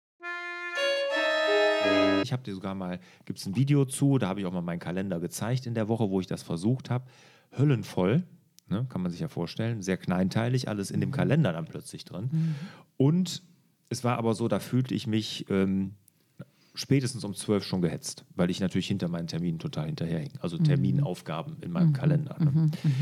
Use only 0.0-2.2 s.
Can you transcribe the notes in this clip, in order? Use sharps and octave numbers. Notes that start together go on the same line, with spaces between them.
F4
C#5
D#4 D#5 E5 A5
G#4 A5
G2 G#4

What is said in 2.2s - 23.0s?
Ich habe dir sogar mal, gibt es ein Video zu, da habe ich auch mal meinen Kalender gezeigt in der Woche, wo ich das versucht habe. Höllenvoll, ne, kann man sich ja vorstellen. Sehr kleinteilig, alles in dem Kalender dann plötzlich drin. Und es war aber so, da fühlte ich mich ähm, spätestens um zwölf schon gehetzt, weil ich natürlich hinter meinen Terminen total hinterherhing. Also Terminaufgaben in meinem Kalender. Ne?